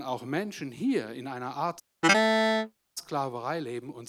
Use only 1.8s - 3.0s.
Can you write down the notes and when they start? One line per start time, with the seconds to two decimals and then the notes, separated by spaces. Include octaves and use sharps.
2.03 E3
2.09 G3
2.14 A3